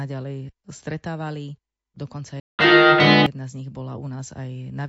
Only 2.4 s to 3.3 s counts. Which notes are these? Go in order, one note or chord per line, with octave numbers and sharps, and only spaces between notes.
D#3 F4 A4 F5 F#5 A#6 C7
D3 G#3 B3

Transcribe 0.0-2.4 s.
naďalej stretávali. Dokonca